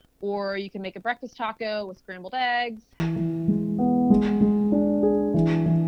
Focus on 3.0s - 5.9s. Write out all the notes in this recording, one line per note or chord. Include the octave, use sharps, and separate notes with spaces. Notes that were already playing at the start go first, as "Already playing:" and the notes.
Already playing: E3
E3
G#3
B3
G#3
G#3
D4
G#4
E3
E3